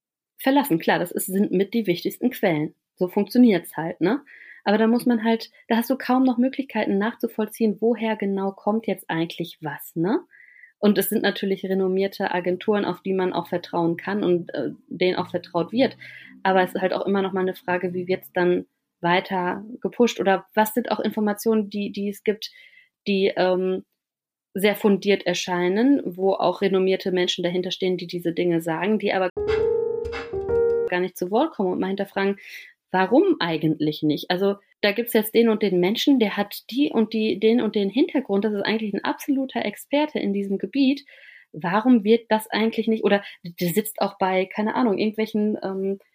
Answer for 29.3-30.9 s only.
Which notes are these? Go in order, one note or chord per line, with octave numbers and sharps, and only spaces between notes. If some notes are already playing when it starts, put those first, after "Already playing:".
G#4
A4
A#4
G4
A#4